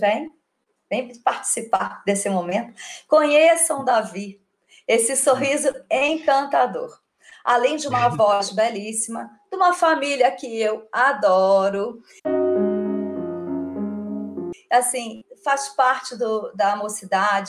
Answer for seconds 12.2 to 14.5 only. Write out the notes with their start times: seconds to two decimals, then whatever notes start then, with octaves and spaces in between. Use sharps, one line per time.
12.25 F#2 D#4 F#4
12.55 G#3
12.85 F#2
13.16 F3
13.47 F#2
13.76 G#3
14.07 F#2
14.37 F3